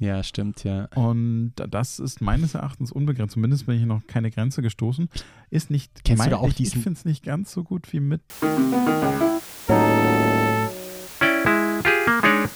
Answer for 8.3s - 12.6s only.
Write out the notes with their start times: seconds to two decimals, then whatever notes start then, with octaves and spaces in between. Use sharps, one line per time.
8.42 D#3
8.57 C3
8.72 B3
8.86 D#3
9.02 C#2
9.21 E4
9.69 D#1 A2 F#3 D#4 A4
11.21 C#4 E4 D5 G5
11.46 G#3 E4
11.85 F4 G4 G#4
12.07 A#3
12.23 G#3 D4 D#4 C#5 D5